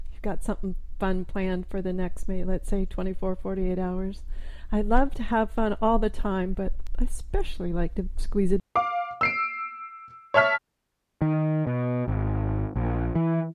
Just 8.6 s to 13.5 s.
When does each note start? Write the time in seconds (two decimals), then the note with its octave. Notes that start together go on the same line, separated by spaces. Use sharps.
8.75 F5 D6
9.21 E6 C7 D7
10.34 C#5 E5 A5 F6 B6
11.22 D#3
11.67 B2
12.08 G#1
12.76 A#1
13.15 E3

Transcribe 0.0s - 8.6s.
you've got something fun planned for the next, maybe, let's say 24, 48 hours. I love to have fun all the time, but I especially like to squeeze it